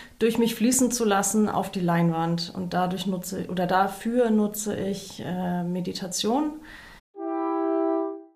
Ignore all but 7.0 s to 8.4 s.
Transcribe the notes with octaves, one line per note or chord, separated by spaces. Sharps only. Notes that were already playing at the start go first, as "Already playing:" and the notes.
E4 G4